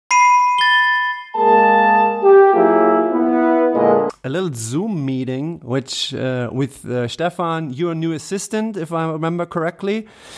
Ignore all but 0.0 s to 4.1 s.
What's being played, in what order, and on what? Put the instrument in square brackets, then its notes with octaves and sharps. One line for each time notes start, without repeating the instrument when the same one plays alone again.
[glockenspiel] B5 C7 D#7
A6 G7
[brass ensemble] G#3 A#3 G#4 A#4 A5
G4
F#3 A#3 E4 F4 G#4
B3 E4
A#2 D3 G#3 A#3 D#5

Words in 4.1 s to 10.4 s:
a little Zoom meeting, which uh, with uh, Stefan, your new assistant, if I remember correctly.